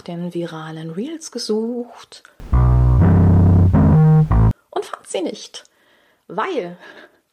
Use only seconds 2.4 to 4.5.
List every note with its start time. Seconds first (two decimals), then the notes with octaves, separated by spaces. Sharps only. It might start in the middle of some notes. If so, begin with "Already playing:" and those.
2.53 B1
2.99 F#2 E3 G3
3.73 F2 D#3 G#3 C4
3.92 D#3
4.31 A1